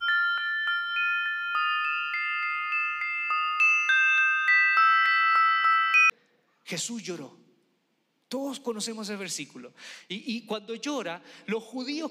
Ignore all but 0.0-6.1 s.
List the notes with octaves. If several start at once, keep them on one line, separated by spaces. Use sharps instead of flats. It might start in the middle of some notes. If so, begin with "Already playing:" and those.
Already playing: F6
A6
F6
F6
D#7
A6
D#6
E7
C7
C7
E7
C7
D#6
E7
G6
G6
B6
E6
B6
E6
E6
D#7